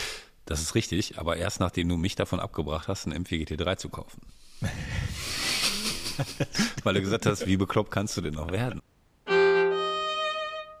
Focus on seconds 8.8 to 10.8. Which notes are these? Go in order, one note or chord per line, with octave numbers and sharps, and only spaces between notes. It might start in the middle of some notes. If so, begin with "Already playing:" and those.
F3 G4
D#5